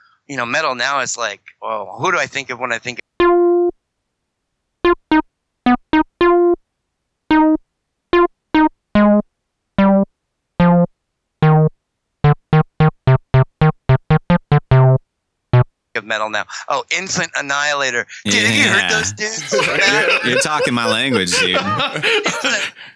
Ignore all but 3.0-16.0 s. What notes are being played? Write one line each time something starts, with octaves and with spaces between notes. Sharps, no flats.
F4
F4
D#4
B3
D#4
F4
D#4
F4
D#4
G#3
G3
F3
D#3
D3
D#3
D#3
C3
C3
D#3
C3
D#3
F3
D3
C3
B2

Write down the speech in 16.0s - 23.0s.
of metal now oh infant annihilator dude have you heard those dudes You're talking my language, dude. oh